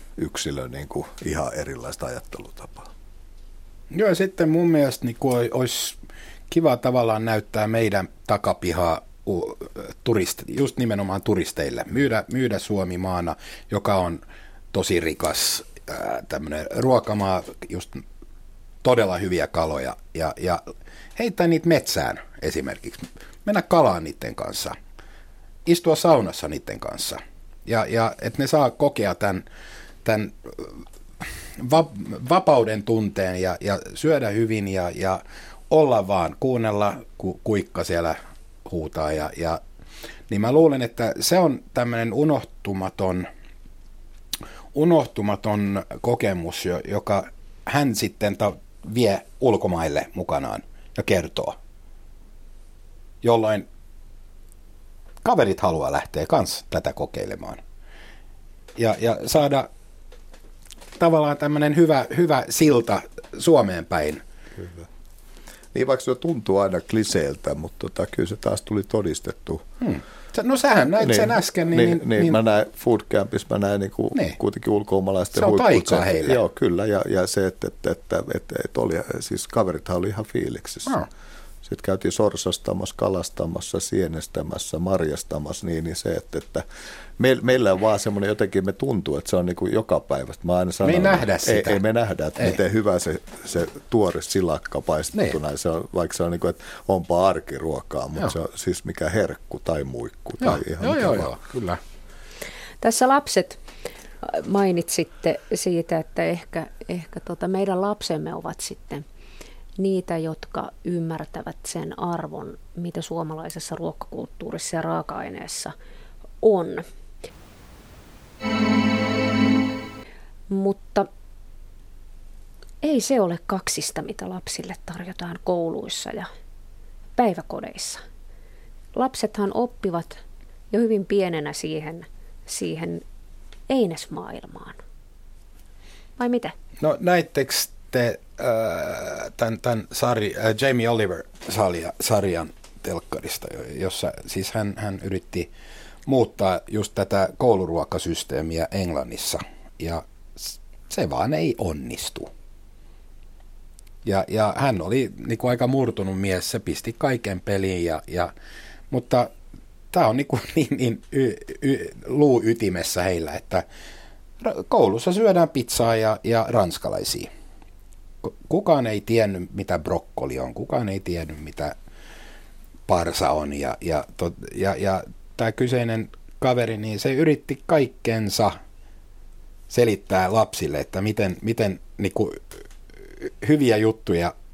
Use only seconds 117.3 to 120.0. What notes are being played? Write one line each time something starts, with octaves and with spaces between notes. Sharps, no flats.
G#2 A3 C4 B5 E6 C#7